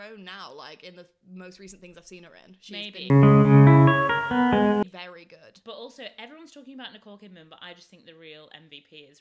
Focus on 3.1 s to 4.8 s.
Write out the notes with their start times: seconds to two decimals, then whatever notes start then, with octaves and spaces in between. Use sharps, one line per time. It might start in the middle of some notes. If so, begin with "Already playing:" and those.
Already playing: C#3
3.23 G#3
3.45 C#3
3.67 E4
3.87 C#5
4.09 A#4
4.31 B3
4.53 G#3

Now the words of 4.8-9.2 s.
been very good. But also, everyone's talking about Nicole Kidman, but I just think the real MVP is